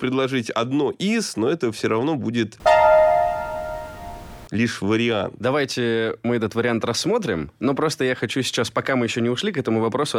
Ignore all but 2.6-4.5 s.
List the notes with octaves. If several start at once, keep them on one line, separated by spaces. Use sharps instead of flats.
D#5 F5 A5 A#5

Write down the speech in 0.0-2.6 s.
предложить одно из, но это все равно будет